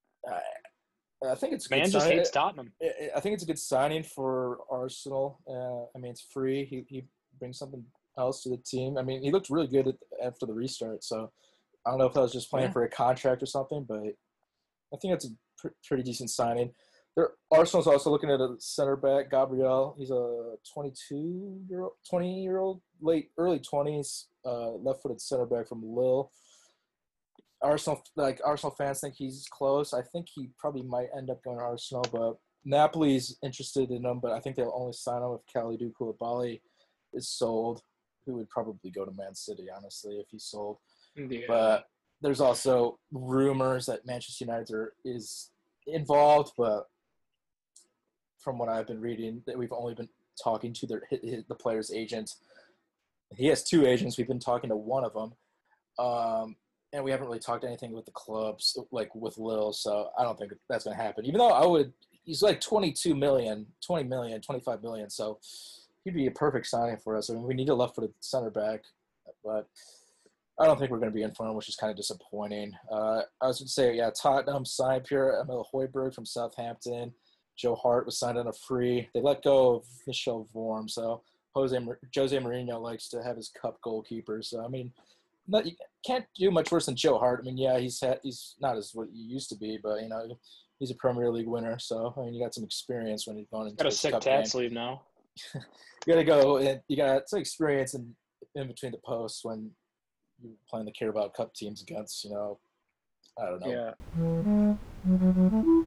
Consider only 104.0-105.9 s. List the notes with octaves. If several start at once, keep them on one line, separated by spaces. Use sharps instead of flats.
E3
G#3
F#3
F#3
F#3
A3
E4